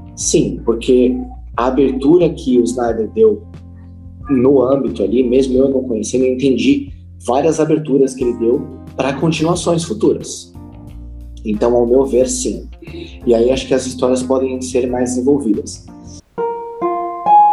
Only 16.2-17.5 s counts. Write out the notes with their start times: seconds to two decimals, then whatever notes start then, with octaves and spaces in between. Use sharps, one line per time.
16.38 A#4
16.82 F4
17.26 G#5